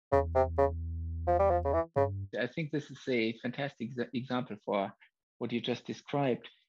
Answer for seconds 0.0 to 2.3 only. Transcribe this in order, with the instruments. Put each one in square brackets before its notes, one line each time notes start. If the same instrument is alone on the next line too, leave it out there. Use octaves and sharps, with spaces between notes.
[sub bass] E2 [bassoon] C#3
[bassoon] C3
C#3
F3
G3
F3
C#3
E3
[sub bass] G2 [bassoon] C#3